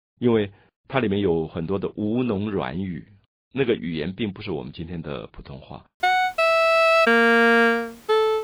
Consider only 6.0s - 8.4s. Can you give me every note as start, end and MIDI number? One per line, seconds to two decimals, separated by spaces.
6.03 6.27 78
6.38 7.04 76
7.07 7.98 58
8.09 8.40 69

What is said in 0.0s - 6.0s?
因为它里面有很多的吴侬软语，那个语言并不是我们今天的普通话。